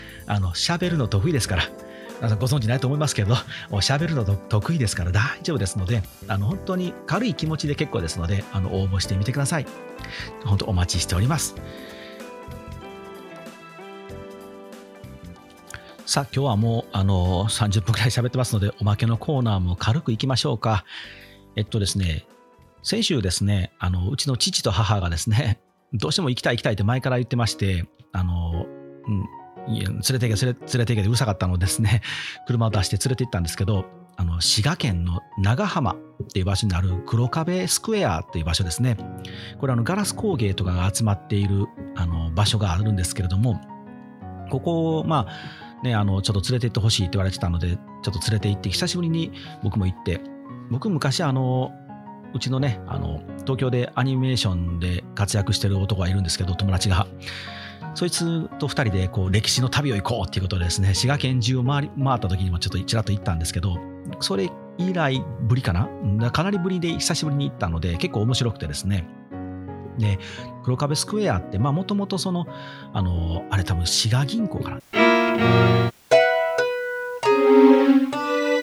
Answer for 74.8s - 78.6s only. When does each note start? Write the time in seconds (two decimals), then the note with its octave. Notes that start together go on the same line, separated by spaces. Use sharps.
74.93 A#3 E4 F4
75.38 F#2 A#2 A#3
76.11 B4 E5 F#5
76.58 B4
77.23 C4 C#4 G#4 A#5
78.13 D4 B4 B6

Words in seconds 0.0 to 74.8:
あの喋るの得意ですから。皆さんご存知ないと思いますけど、喋るの得意ですから大丈夫ですので、あの本当に軽い気持ちで結構ですので、あの応募してみてください。本当お待ちしております。さあ、今日はもうあの30分くらい喋ってますので、おまけのコーナーも軽くいきましょうか。えっとですね、先週ですね、あのうちの父と母がですね、どうしても行きたい行きたいって前から言ってまして、あの、うん、連れて行け連れて行けてうるさかったのですね。車を出して連れて行ったんですけどあの滋賀県の長浜っていう場所にある黒壁スクエアっていう場所ですね。これあのガラス工芸とかが集まっているあの場所があるんですけれどもここをまあねあのちょっと連れて行ってほしいって言われてたのでちょっと連れて行って久しぶりに僕も行って僕昔あのうちのねあの東京でアニメーションで活躍してる男がいるんですけど友達が。そいつと2人でこう歴史の旅を行こうっていうことでですね、滋賀県中を回り回った時にもちょっとちらっと行ったんですけど、それ以来ぶりかな？かなりぶりで久しぶりに行ったので結構面白くてですね。で、黒壁スクエアって、もともとその、あの、あれ多分滋賀銀行かな？